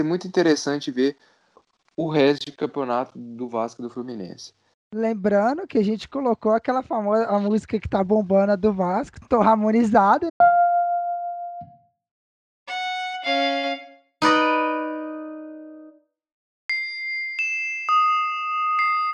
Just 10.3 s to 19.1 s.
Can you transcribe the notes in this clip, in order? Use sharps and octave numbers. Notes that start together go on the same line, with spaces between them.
F5
F#5
C#4 F5
D#4 B4 D5 D#5
C7
E7
D#6
C7